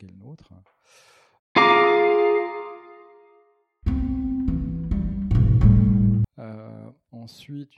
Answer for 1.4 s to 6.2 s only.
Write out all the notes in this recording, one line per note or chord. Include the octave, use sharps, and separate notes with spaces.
F4 G#4 F5 A#5 D6
B3 C4
E3
G3
G#2 B2
A2 G3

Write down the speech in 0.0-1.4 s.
est le nôtre.